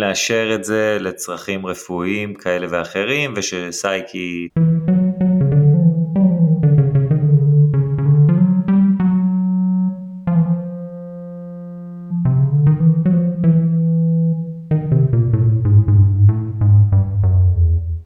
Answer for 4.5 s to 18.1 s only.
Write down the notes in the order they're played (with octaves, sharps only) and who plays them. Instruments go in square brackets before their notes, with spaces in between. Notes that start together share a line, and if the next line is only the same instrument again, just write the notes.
[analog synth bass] E3
F#3
F#3
C#3
D3
F3
E3
G3
F#3
F3
E3
D#3
D3
C#3
C#3
D#3
D3
C#3
D3
C#3
C#3
D3
F3
F#3
G3
F#3
F3
E3
F3
C3
C#3
D3
D#3
E3
F#3
F3
E3
D#3
C3
A#2
A2
A#2
A2
G#2
A2
G#2
G2
G#2
A2
G#2
G2
F#2
F2
E2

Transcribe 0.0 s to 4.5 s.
לאשר את זה לצרכים רפואיים כאלה ואחרים, ושסייקי,